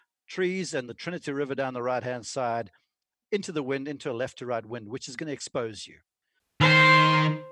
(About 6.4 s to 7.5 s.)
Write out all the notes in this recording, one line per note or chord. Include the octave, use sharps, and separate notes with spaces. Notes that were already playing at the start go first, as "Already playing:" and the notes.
D#3 C5 C6